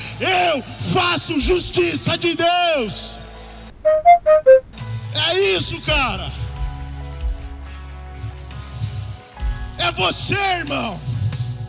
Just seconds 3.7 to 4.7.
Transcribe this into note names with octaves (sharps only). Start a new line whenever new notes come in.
D#5
F5
D#5
C5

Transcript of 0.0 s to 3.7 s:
eu faço justiça de Deus.